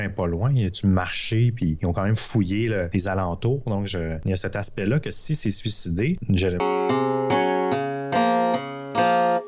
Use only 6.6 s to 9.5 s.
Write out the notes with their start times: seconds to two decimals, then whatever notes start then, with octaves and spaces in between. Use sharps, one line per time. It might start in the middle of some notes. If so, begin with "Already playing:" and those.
Already playing: F#3 C#4 G#4
6.89 C3
7.30 F#3 C#4
7.72 C#3
8.12 F3 A#3
8.54 C#3
8.95 F3 A#3